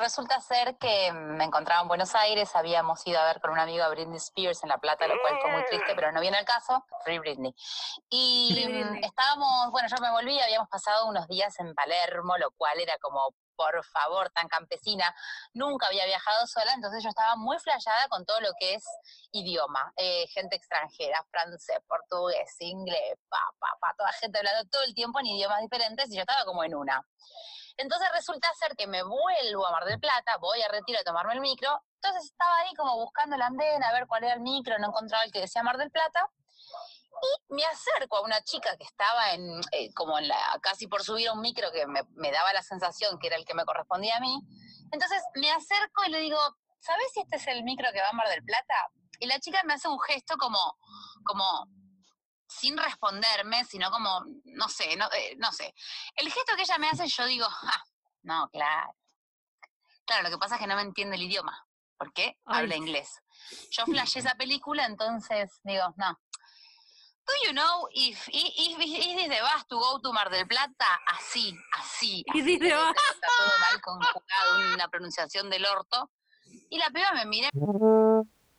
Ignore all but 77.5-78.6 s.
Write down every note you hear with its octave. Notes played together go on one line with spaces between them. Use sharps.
C#3
D3
G#3
G3
A3